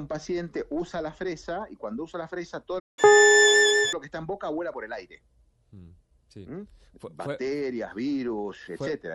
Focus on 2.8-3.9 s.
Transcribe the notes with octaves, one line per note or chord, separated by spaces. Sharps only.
G#4 A6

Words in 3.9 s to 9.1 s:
lo que está en boca vuela por el aire. Sí. ¿Mm? Fue- fue- Bacterias, virus, etcétera.